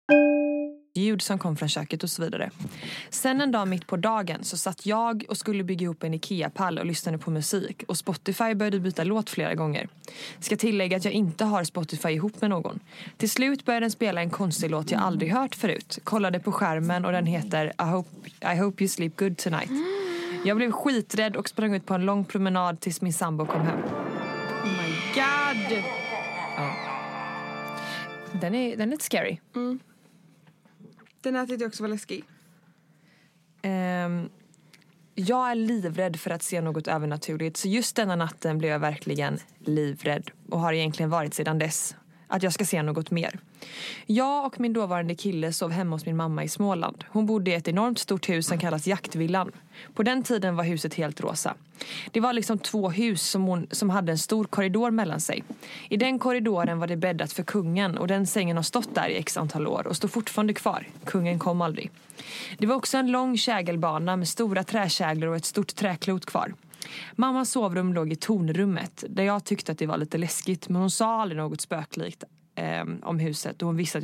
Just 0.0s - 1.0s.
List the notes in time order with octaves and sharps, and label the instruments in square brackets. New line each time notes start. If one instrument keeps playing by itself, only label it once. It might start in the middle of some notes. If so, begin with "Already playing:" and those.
[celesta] D4 D5 D#7